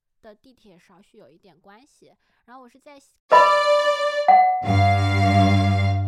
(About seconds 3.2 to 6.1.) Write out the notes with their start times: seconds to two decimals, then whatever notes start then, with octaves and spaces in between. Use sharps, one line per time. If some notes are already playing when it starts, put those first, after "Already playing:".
3.32 B4 D5 D#5 B5
4.28 F#5
4.63 G2 F5